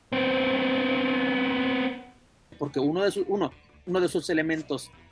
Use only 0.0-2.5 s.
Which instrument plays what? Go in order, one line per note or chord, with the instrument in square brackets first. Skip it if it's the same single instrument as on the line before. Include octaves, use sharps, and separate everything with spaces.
[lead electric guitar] B3 C4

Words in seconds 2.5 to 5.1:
Porque uno de sus, uno, uno de sus elementos